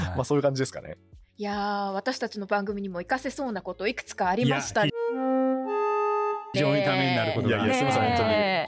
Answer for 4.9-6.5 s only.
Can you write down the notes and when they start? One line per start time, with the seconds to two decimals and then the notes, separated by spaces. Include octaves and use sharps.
4.91 A#4
5.11 C4
5.66 G#4 A5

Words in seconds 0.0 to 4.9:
まあ、そういう感じですかね。いやー、私たちの番組にも活かせそうなこといくつかありましたね。